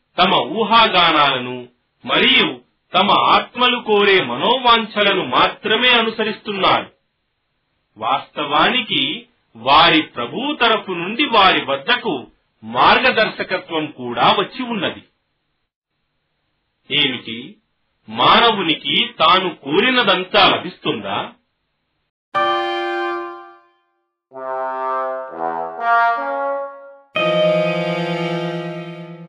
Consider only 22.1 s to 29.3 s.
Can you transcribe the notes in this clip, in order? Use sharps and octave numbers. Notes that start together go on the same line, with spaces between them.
F4 D5 G5 D6
C3
E2
A#3
C#4
E3 F3 D#5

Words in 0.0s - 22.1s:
తమ ఊహాగానాలను మరియు తమ ఆత్మలు కోరే మనోవాంఛలను మాత్రమే అనుసరిస్తున్నారు. వాస్తవానికి వారి ప్రభు తరపు నుండి వారి వద్దకు మార్గదర్శకత్వం కూడా వచ్చి ఉన్నది. ఏమిటి? మానవునికి తాను కోరినదంతా లభిస్తుందా?